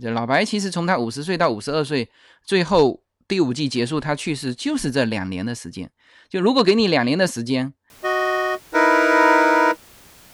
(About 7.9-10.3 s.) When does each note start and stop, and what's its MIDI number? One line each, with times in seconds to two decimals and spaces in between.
8.04 8.55 66
8.04 8.55 75
8.74 9.71 63
8.74 9.71 64
8.74 9.71 70
8.74 9.71 71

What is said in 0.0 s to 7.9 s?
就老白其实从他五十岁到五十二岁，最后第五季结束他去世，就是这两年的时间。就如果给你两年的时间。